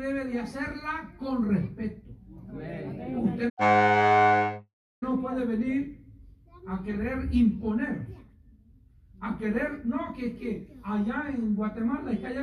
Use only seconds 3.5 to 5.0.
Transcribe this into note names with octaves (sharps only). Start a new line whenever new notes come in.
G#2 F#5